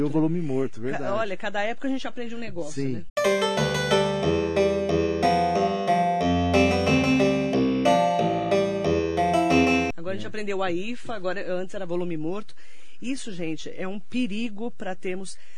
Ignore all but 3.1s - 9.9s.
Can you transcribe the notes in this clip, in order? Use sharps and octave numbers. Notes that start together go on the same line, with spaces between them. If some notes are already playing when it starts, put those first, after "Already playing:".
D5
G3 C5
A4
D2 B4
B4
G3 A4
E2
G3
E2
F3 B3
G2
F3
F2
G3 C4
B3
D2 C4
C4
G3
C2
F3 D4
A1
G3
E2
F3
E4
E2 C4
C4